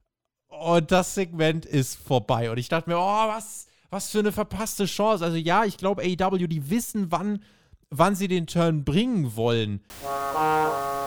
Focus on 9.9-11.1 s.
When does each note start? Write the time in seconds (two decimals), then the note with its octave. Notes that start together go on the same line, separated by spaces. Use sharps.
10.03 C#3
10.34 D#3
10.66 C#3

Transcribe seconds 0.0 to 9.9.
Und das Segment ist vorbei. Und ich dachte mir, oh, was, was für eine verpasste Chance. Also ja, ich glaube, AEW, die wissen, wann, wann sie den Turn bringen wollen.